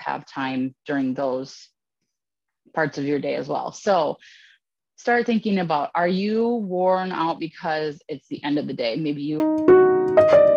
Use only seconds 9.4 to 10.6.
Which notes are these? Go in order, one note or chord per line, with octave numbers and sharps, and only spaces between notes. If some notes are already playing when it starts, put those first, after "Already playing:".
Already playing: D#4
F#4
D#5
D5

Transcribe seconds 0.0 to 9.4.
have time during those parts of your day as well. So start thinking about are you worn out because it's the end of the day? Maybe you